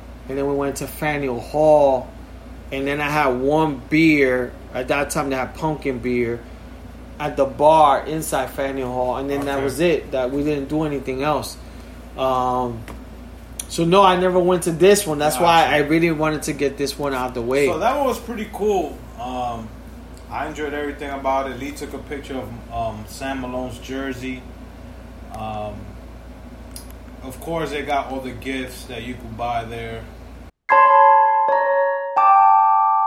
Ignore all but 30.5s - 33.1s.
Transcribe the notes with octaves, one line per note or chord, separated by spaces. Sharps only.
C#5 A5 B5 C6 G#6 C7
C#5 A#5
G5 A5 D6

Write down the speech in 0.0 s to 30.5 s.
and then we went to Faneuil Hall, and then I had one beer. At that time, they had pumpkin beer at the bar inside Faneuil Hall, and then that was it. That we didn't do anything else. Um, so no, I never went to this one. That's why I really wanted to get this one out the way. So that one was pretty cool. Um, I enjoyed everything about it. Lee took a picture of um, Sam Malone's jersey. Um, of course, they got all the gifts that you could buy there.